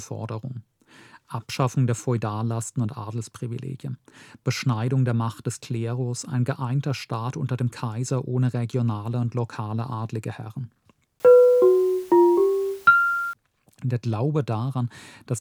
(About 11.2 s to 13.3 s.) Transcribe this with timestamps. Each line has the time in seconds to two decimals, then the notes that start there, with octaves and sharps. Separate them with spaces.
11.25 B4
11.62 F#4
12.12 F4
12.37 G4
12.87 F6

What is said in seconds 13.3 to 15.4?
Der Glaube daran, dass